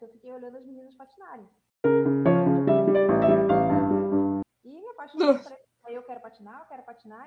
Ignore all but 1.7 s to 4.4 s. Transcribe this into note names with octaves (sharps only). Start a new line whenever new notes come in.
C#3 A#4
C#3
F3 C#5
C#3
G3 E5
G3
D5
A1
E5
G3
A1 F5
G2
G3
G2